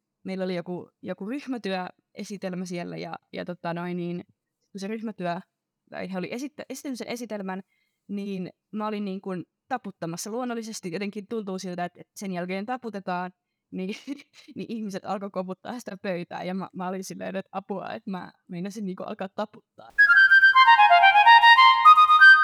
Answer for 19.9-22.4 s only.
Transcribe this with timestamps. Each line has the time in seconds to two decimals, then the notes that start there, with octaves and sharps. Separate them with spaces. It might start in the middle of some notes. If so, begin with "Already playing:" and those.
19.99 G#6
20.08 F6
20.15 G6
20.30 G6
20.42 G6
20.55 C6
20.66 A#5
20.78 G#5
20.90 F5
21.02 G5
21.14 G#5
21.25 A#5
21.42 A#5
21.57 C6
21.85 D#6
21.96 D#6
22.09 D#6
22.20 G6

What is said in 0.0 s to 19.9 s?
meillä oli joku, joku ryhmätyöesitelmä siellä ja, ja tota noin, niin, kun se ryhmätyö, tai he oli esittä, esitellyt sen esitelmän, niin mä olin niin kuin taputtamassa. Luonnollisesti jotenkin tuntuu siltä, että sen jälkeen taputetaan, niin, niin ihmiset alkoi koputtaa sitä pöytää. Ja mä, mä olin silleen, että apua, että mä meinasin niinku alkaa taputtaa.